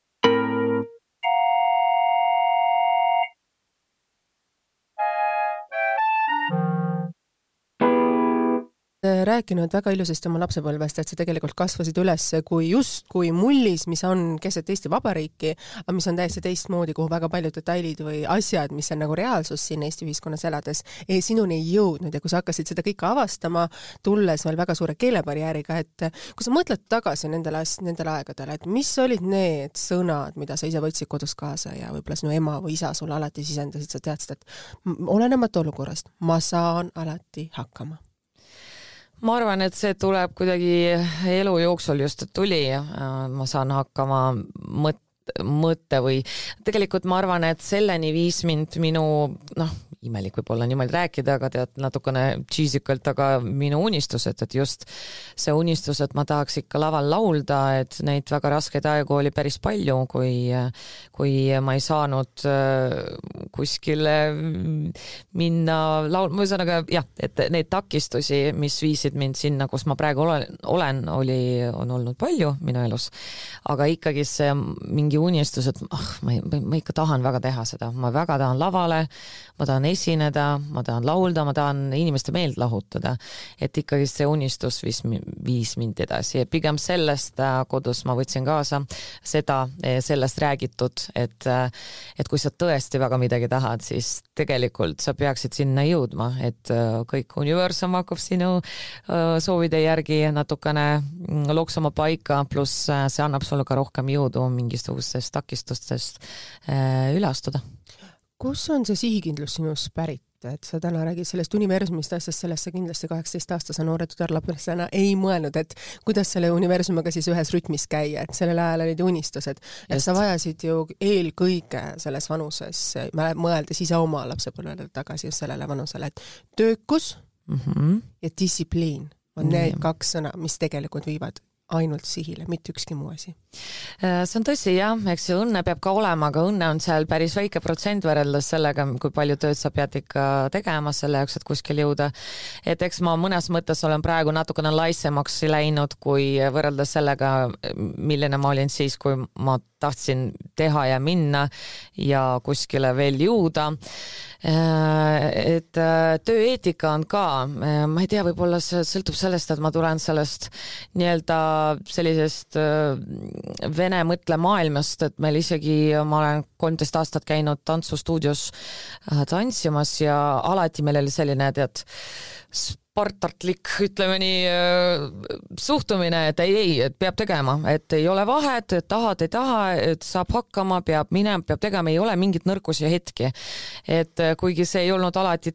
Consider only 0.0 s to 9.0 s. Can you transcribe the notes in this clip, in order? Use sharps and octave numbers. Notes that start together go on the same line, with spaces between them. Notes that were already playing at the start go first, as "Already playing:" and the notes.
A2 C4 A#4 B5
F5 F#5 A#5
D#5 F5 G#5
C#5 E5 G5
A5
D4 A#5
D#3 F3
B3 E4 G4 G#4 B4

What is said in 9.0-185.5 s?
äh, rääkinud väga ilusasti oma lapsepõlvest, et sa tegelikult kasvasid üles kui justkui mullis, mis on keset Eesti Vabariiki, aga mis on täiesti teistmoodi, kuhu väga paljud detailid või asjad, mis on nagu reaalsus siin Eesti ühiskonnas elades, sinuni ei jõudnud. Ja kui sa hakkasid seda kõike avastama, tulles veel väga suure keelebarjääriga, et kui sa mõtled tagasi nendele, nendele aegadele, et mis olid need sõnad, mida sa ise võtsid kodust kaasa ja võib-olla sinu ema või isa sulle alati sisendasid, sa teadsid, et olenemata olukorrast, ma saan alati hakkama ma arvan, et see tuleb kuidagi elu jooksul just tuli, ma saan hakkama mõt-, mõte või tegelikult ma arvan, et selleni viis mind minu noh, imelik võib-olla niimoodi rääkida, aga tead, natukene cheesy kalt, aga minu unistused, et just see unistus, et ma tahaks ikka laval laulda, et neid väga raskeid aegu oli päris palju, kui kui ma ei saanud äh, kuskile minna laul-, ühesõnaga jah, et neid takistusi, mis viisid mind sinna, kus ma praegu olen, olen, oli, on olnud palju minu elus, aga ikkagi see mingi unistus, et ah, ma, ma, ma ikka tahan väga teha seda, ma väga tahan lavale, ma tahan esineda, ma tahan laulda, ma tahan inimeste meelt lahutada. et ikkagi see unistus viis, viis mind edasi ja pigem sellest äh, kodus ma võtsin kaasa seda, eh, sellest räägitud, et äh, et kui sa tõesti väga midagi tahad, siis tegelikult sa peaksid sinna jõudma, et äh, kõik universum hakkab sinu soovide järgi natukene mm, loksuma paika, pluss see annab sulle ka rohkem jõudu mingisugustest takistustest üle astuda kus on see sihikindlus sinus pärit? et sa täna räägid sellest universumist asjast, sellest sa kindlasti kaheksateistaastase noore tütarlapsena ei mõelnud, et kuidas selle universumiga siis ühes rütmis käia, et sellel ajal olid unistused. et sa vajasid ju eelkõige selles vanuses, mõeldes ise oma lapsepõlvele tagasi just sellele vanusele, et töökus mm -hmm. ja distsipliin on need kaks sõna, mis tegelikult viivad ainult sihile, mitte ükski muu asi. Äh, see on tõsi jah, eks ju, õnne peab ka olema, aga õnne on seal päris väike protsent võrreldes sellega, kui palju tööd sa pead ikka tegema selle jaoks, et kuskile jõuda. et eks ma mõnes mõttes olen praegu natukene laisemaks läinud, kui võrreldes sellega, milline ma olin siis, kui ma tahtsin teha ja minna ja kuskile veel jõuda. Äh, et äh, tööeetika on ka, ma ei tea, võib-olla see sõltub sellest, et ma tulen sellest nii-öelda sellisest äh, vene mõtlemaailmast, et meil isegi, ma olen kolmteist aastat käinud tantsustuudios äh, tantsimas ja alati meil oli selline, tead, spartatlik, ütleme nii, äh, suhtumine, et ei, ei, et peab tegema, et ei ole vahet, et tahad, ei taha, et saab hakkama, peab minema, peab tegema, ei ole mingit nõrkusi hetki. et äh, kuigi see ei olnud alati